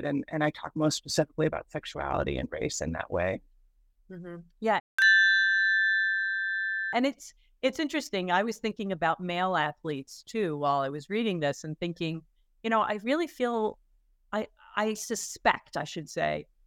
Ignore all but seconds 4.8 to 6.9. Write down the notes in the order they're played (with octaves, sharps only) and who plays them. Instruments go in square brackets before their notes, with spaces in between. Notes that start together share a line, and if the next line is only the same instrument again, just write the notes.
[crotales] G6 A6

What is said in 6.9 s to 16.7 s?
And it's, it's interesting. I was thinking about male athletes too while I was reading this and thinking, you know, I really feel, I, I suspect, I should say,